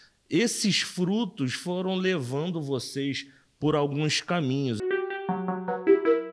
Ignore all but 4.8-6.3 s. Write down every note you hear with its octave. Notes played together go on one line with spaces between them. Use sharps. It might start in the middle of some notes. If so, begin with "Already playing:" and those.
Already playing: F#4
G4
G4
F#3
F#3
F#3 B4
E4 G4
E4 A#4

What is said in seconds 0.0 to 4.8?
Esses frutos foram levando vocês por alguns caminhos.